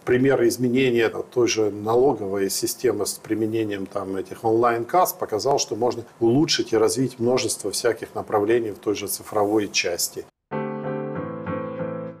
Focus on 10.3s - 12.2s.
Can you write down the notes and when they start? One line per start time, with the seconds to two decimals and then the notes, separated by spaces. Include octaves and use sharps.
10.51 D3 A3 C4 G4
10.83 D3 A3 C4 G4
11.15 A2 E3 C4
11.47 A2 E3 C4
11.78 A2 E3 C4